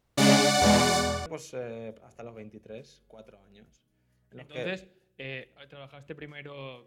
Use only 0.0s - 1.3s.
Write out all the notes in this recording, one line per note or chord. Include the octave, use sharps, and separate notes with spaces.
C#3 G#3 D4 D5 F#5
E2 B2 G#3